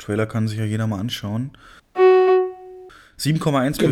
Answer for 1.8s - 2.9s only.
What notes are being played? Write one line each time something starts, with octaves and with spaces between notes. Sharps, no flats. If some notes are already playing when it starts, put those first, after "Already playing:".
F#4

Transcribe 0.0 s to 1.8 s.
Trailer kann sich ja jeder mal anschauen.